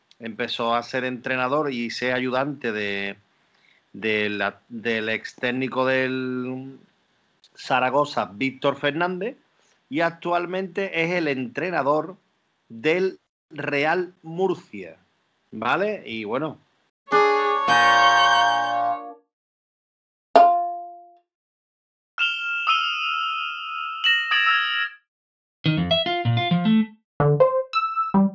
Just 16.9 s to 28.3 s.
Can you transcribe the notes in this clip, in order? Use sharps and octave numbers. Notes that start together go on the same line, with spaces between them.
D4 G#4 C#5
A#2 G6
F4
F6 E7 F7 G7
D#6 E6 D#7 G7
A#6 E7 F#7
D#6 G#6 A6 D7 F#7
E6 F6 G#6
D#3
F2
E5
F4
A#2
F4
F3
A3
D3
C5
E6
G3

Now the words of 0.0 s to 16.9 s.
empezó a ser entrenador y ser ayudante de, del ex técnico del Zaragoza, Víctor Fernández, y actualmente es el entrenador del Real Murcia. ¿Vale? Y bueno,